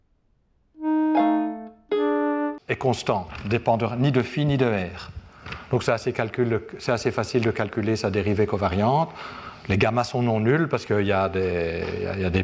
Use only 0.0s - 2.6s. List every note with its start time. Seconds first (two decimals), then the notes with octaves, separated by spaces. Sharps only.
0.77 D#4
1.15 A3 F5 G#5
1.91 D4 G#4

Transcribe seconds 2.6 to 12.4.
est constant, dépend ni de phi ni de R. Donc c'est assez, facile de calculer sa dérivée covariante. Les gammas sont non nuls parce qu'il y, a des,